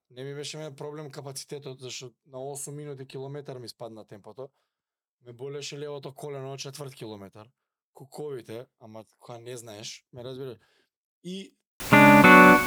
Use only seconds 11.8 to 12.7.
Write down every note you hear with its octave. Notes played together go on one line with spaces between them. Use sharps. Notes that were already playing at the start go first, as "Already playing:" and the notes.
C#3 G#3 D4
F#3 B3 D4 F#4